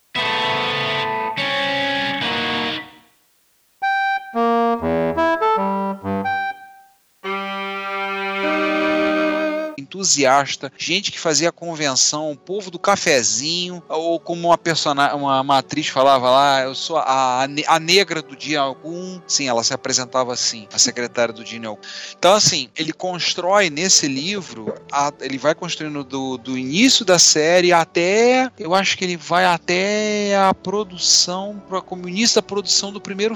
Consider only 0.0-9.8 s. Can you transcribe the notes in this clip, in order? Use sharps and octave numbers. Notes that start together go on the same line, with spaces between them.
A3 B3 C5 E5
G3 C4 C#4
A#3 D#4 F#4 B4
G5
A#3
E2
E4
A4
G3
G2
G5
G3
D#4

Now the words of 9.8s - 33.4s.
entusiasta, gente que fazia convenção, o povo do cafezinho, ou como uma personagem, uma, atriz falava lá, eu sou a, a, ne- a negra do dia algum. Sim, ela se apresentava assim, a secretária do Dini algum. Então, assim, ele constrói nesse livro, a- ele vai construindo do, do início da série até. Eu acho que ele vai até a produção, pro- como início da produção do primeiro